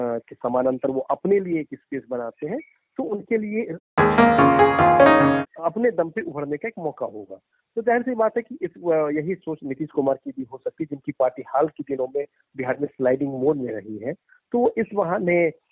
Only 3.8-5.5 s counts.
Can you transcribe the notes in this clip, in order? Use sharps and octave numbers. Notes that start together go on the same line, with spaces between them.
D#2 G#3
A#3
C#3 F4
G#4
D#2 F4
C#4
D#4
C#3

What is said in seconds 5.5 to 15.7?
अपने दम पे उभरने का एक मौका होगा। तो ज़ाहिर सी बात है कि इस यही सोच नीतीश कुमार की भी हो सकती है जिनकी पार्टी हाल के दिनों में बिहार में स्लाइडिंग मोड में रही है। तो इस बहाने